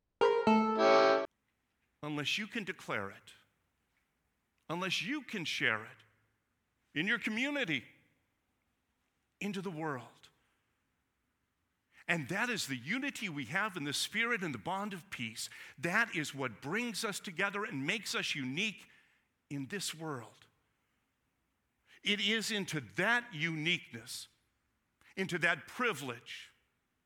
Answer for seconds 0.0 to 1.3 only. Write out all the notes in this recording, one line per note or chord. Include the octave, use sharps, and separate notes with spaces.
G#4 A#4 C5 B5
A3 A4
C#4 E4 G4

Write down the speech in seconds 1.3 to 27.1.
unless you can declare it, unless you can share it in your community, into the world. And that is the unity we have in the Spirit and the bond of peace. That is what brings us together and makes us unique in this world. It is into that uniqueness, into that privilege,